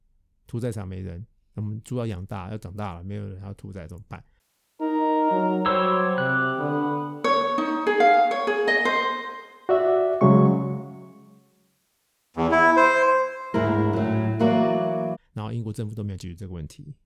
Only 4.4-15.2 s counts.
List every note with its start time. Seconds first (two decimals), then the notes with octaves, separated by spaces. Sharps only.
4.81 D#4 A#4
5.31 F#3
5.66 F#3 G3 C5 C#5 E6
6.18 C3 G4 F#6
6.59 D3 B3
7.24 C#5
7.58 D#4
7.87 G#4
8.00 F5
8.31 C#5
8.47 G#4
8.68 D#5
8.85 C5
9.69 F#4 D5 E5
10.21 C#3 F#3 G#3 C#6
12.37 E2
12.51 E4
12.77 C5
13.54 D2 G#2 E4 A#4
13.93 A2 F#3
14.39 E3 F#3 A#3 F#4 A#4 D5